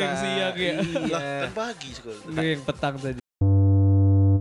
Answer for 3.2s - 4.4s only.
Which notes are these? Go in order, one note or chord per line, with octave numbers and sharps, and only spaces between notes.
G2